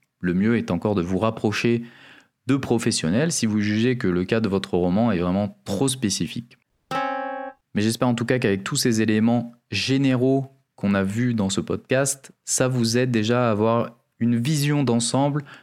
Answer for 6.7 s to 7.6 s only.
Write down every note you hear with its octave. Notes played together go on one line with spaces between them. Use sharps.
C4 C#4